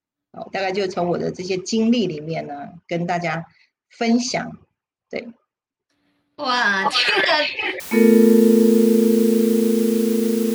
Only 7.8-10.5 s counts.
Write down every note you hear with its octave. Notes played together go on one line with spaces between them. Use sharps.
A3 B3 F4 A4 A#4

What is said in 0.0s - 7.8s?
哦，大概就从我的这些经历里面呢，跟大家分享。对，哇，这个